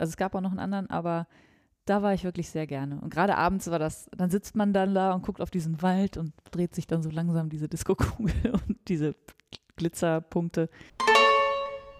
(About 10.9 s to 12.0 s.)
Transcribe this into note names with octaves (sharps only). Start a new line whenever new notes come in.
C6
A4
C#5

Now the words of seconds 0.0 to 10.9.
Also es gab auch noch einen anderen, aber da war ich wirklich sehr gerne. Und gerade abends war das, dann sitzt man dann da und guckt auf diesen Wald und dreht sich dann so langsam diese Diskokugel und diese Glitzerpunkte.